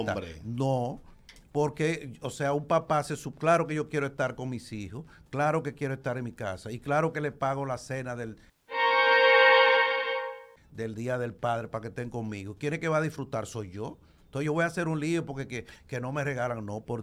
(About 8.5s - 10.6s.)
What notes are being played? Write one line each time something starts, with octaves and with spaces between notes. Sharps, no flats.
A#4 C5 G#5 A#5 C#6 G6